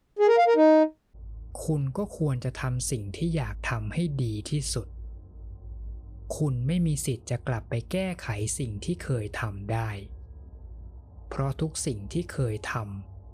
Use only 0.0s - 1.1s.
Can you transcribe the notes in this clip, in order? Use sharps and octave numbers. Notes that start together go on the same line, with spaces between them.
G#4
A#4
F5
A#4
D#4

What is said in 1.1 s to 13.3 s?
คุณก็ควรจะทำสิ่งที่อยากทำให้ดีที่สุดคุณไม่มีสิทธิ์จะกลับไปแก้ไขสิ่งที่เคยทำได้เพราะทุกสิ่งที่เคยทำ